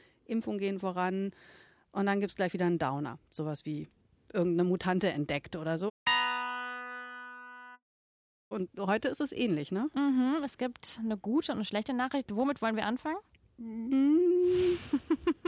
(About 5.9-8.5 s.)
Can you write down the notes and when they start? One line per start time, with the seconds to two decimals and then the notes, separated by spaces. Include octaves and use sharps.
6.07 B3 B4 A#5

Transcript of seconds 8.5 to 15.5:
Und heute ist es ähnlich, ne? Mhm, es gibt eine gute und eine schlechte Nachricht. Womit wollen wir anfangen? Ich